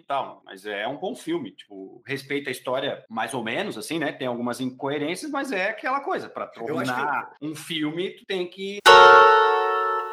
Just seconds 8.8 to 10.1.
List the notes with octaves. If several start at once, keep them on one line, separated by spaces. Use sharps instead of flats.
F#4 A4 A#4 C#5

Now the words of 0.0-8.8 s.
tal, mas é um bom filme, tipo, respeita a história mais ou menos, assim, né, tem algumas incoerências, mas é aquela coisa, para Eu tornar um filme, tu tem que,